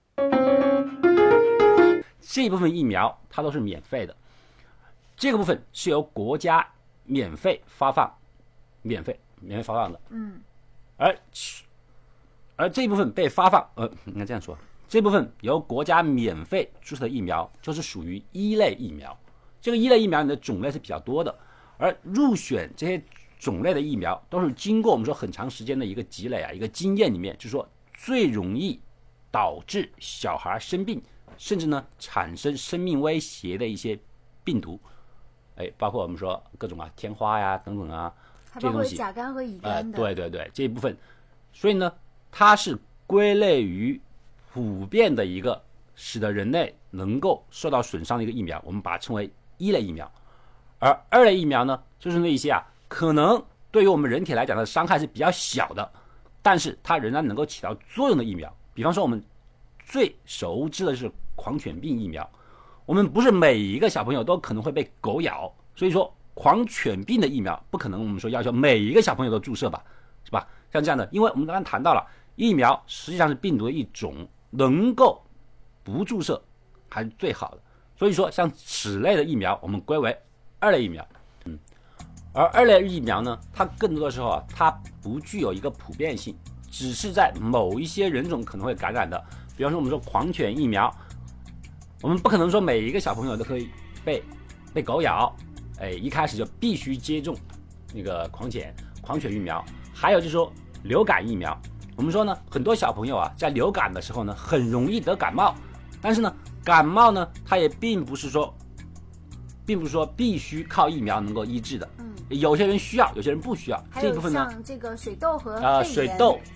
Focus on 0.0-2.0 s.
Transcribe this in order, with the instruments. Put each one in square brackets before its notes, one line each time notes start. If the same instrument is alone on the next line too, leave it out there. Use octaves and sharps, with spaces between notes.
[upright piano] C#4
C4
C#4
C#4
F4
G#4
A#4
G#4
F4